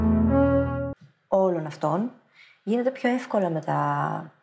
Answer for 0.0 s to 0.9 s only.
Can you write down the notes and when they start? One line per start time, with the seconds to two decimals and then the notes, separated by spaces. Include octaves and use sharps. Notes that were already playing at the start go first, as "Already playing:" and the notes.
Already playing: E2 B2 A3
0.31 C#4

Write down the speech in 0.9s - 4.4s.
όλων αυτών, γίνεται πιο εύκολα μετά